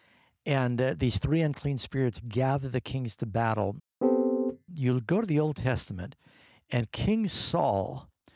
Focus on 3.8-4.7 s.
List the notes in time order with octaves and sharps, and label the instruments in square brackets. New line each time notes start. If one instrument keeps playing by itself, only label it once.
[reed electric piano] B3 C4 G4 A4 C5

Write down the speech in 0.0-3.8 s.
And uh, these three unclean spirits gather the kings to battle.